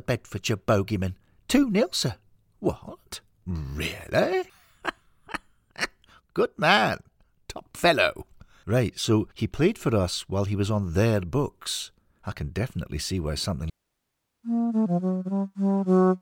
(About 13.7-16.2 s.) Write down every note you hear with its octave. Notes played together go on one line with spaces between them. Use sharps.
A#3
A3
F3
F#3
F#3
G3
G3
F#3